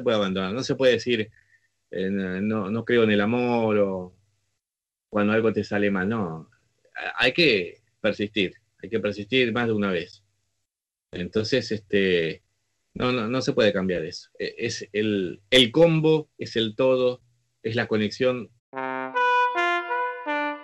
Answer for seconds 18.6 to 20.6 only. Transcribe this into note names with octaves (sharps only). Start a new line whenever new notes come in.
C3
B4
F4
B4
D4